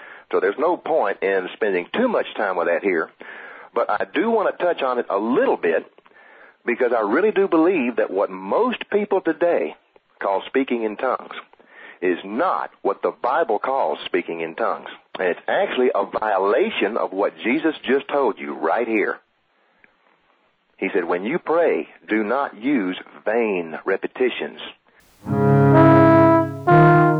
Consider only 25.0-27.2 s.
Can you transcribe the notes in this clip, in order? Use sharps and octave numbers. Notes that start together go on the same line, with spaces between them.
G#2 C#3
E4
D#3 F4